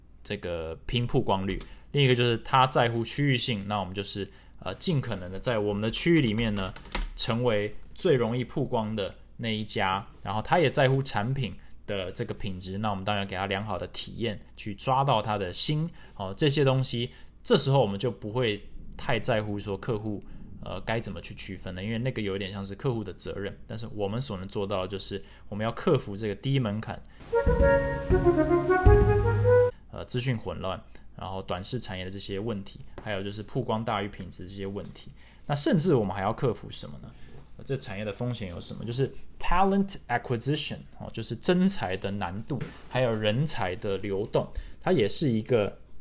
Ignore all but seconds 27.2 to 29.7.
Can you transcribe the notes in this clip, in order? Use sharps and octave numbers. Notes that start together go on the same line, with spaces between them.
A#4 C#5
D#3 B4
C#3 A#4 C#5
C#3 F#4
F4
D#4
F4
F#4
G#2 G#4
A#2
G#2 G#4
A#4
B4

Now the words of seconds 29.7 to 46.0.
呃资讯混乱，然后短视产业的这些问题，还有就是曝光大于品质这些问题。那甚至我们还要克服什么呢？这产业的风险有什么？就是 talent acquisition 哦，就是真才的难度，还有人才的流动，它也是一个